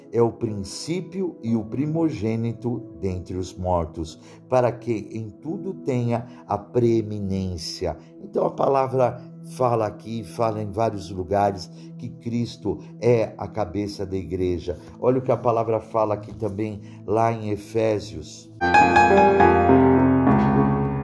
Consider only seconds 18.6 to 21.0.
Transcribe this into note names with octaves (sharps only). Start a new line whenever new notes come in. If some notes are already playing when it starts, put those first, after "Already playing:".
Already playing: F2 G5
G#5
F2
G#5
G3
G#5
F2 G#5
C3
C3
C#2
C#3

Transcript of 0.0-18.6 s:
é o princípio e o primogênito dentre os mortos, para que em tudo tenha a preeminência. Então a palavra fala aqui, fala em vários lugares que Cristo é a cabeça da igreja. Olha o que a palavra fala aqui também lá em Efésios.